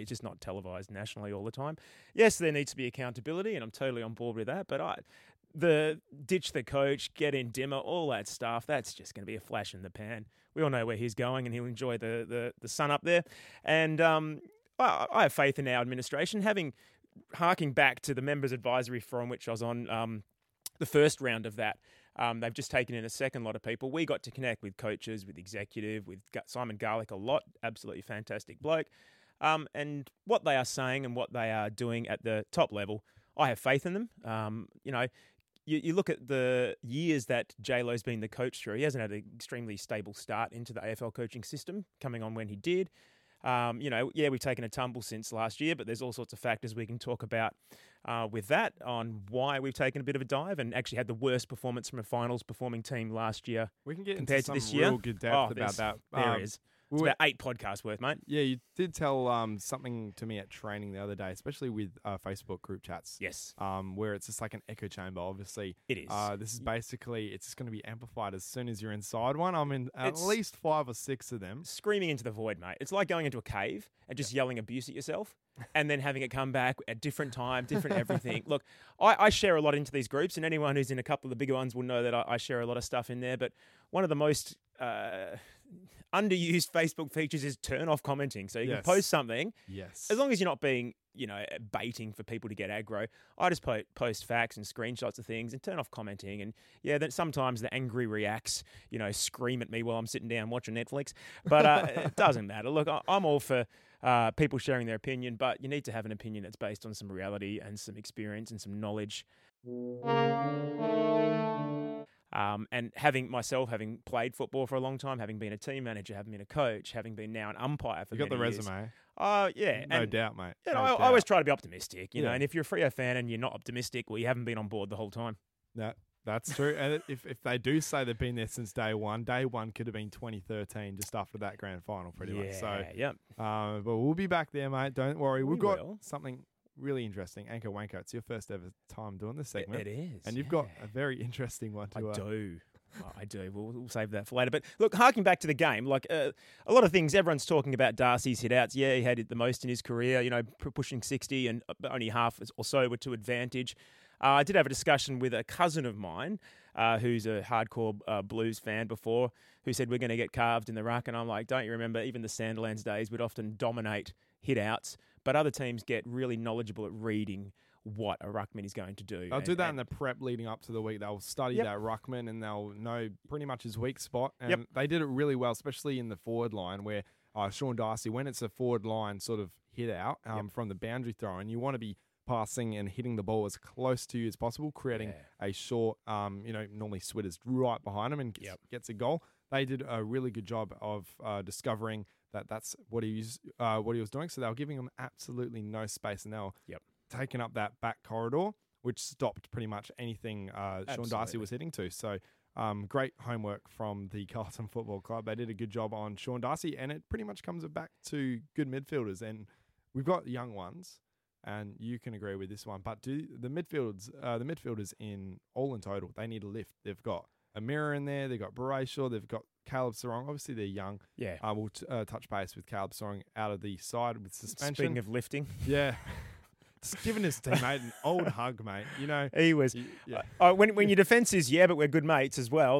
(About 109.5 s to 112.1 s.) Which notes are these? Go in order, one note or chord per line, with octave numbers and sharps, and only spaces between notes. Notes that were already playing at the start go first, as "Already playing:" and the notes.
B2
C#3 A#3
D3
D#3 A3
D3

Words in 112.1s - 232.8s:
Um, and having myself, having played football for a long time, having been a team manager, having been a coach, having been now an umpire for you got the years. resume. Uh, yeah, no and doubt, mate. you know, no I, doubt. I always try to be optimistic, you know. And if you're a Freo fan and you're not optimistic, well, you haven't been on board the whole time. That that's true. and if if they do say they've been there since day one, day one could have been 2013, just after that grand final, pretty yeah, much. So, yep. uh, but we'll be back there, mate. Don't worry. We We've got will. something really interesting. Anchor Wanker, it's your first ever time doing this segment, it is, and you've got a very interesting one I to. Uh, do. I do. We'll, we'll save that for later. But look, harking back to the game, like uh, a lot of things, everyone's talking about Darcy's hit outs. Yeah, he had it the most in his career, you know, pushing 60, and uh, only half or so were to advantage. Uh, I did have a discussion with a cousin of mine uh, who's a hardcore uh, blues fan before, who said we're going to get carved in the ruck, and I'm like, don't you remember? Even the Sandilands days we'd often dominate hit outs, but other teams get really knowledgeable at reading what a ruckman is going to do. They'll And- do that in the prep leading up to the week. They'll study Yep. that ruckman and they'll know pretty much his weak spot. And Yep. they did it really well, especially in the forward line where uh, Sean Darcy, when it's a forward line sort of hit out um, from the boundary throw, and you want to be passing and hitting the ball as close to you as possible, creating a short, um, you know, normally Switter's right behind him and gets, Yep. gets a goal. They did a really good job of uh, discovering that that's what he was, uh, what he was doing. So they were giving him absolutely no space, and they were Yep. taking up that back corridor, which stopped pretty much anything uh, Sean Darcy was hitting to. So. Um, great homework from the Carlton Football Club. They did a good job on Sean Darcy, and it pretty much comes back to good midfielders. And we've got young ones, and you can agree with this one. But do the midfielders, uh, the midfielders in all in total, they need a lift. They've got a mirror in there. They've got Brayshaw. They've got Caleb Serong. Obviously, they're young. yeah. Uh, we'll t- uh, touch base with Caleb Serong out of the side with suspension. Speaking of lifting, yeah, just giving his teammate an old hug, mate. You know, he was. yeah. Uh, when when your defence is yeah, but we're good mates as well.